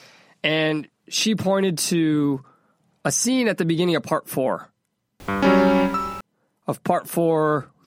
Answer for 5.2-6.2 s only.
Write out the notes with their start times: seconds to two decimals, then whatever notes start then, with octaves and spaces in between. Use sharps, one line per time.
5.28 G2
5.42 F#3 G3 C#4
5.94 E6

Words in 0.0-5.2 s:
and she pointed to a scene at the beginning of part four